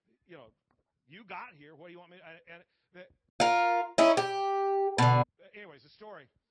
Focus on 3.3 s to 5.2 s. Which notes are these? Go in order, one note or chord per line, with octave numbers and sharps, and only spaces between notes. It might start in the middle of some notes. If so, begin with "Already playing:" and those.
F4 A#4
C#4 D#4 E4
G4
B2 D3